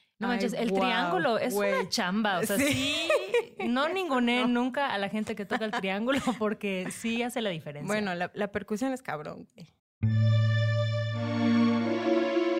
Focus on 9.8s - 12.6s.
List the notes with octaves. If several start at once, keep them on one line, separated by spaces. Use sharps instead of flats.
A2 D5 A6
A#3 D4 C#6
E4 F4 C#5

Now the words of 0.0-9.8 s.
No Ay, manches, el triángulo es una chamba. O sea, Sí. sí, no ninguné nunca a la gente que toca el triángulo porque sí hace la diferencia. Bueno, la, la percusión es cabrón, güey.